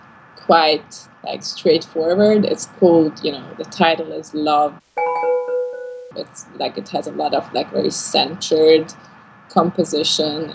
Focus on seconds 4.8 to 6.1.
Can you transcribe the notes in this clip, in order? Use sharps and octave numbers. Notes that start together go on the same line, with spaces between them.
B4 G#5
B5
G#5
B4
B4
C5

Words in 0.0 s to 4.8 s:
quite like straightforward. It's called, you know, the title is Love.